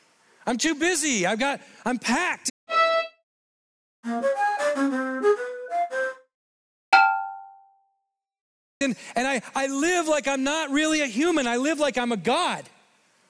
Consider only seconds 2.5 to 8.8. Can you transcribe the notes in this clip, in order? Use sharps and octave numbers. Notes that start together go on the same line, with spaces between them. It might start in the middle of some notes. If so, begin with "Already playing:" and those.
E5
A#3
C#5
G#5
D5
C#4
C4
G#4
B4
F5
C5
G5 A5 F6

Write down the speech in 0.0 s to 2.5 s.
I'm too busy. I've got, I'm packed.